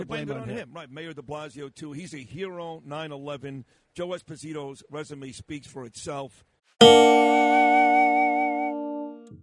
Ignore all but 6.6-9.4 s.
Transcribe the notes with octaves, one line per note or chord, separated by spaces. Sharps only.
A#3 D4 A#4 D5 F#5 A5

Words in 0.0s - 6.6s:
the They blame it on him. him. Right. Mayor de Blasio, too. He's a hero, 9 11. Joe Esposito's resume speaks for itself,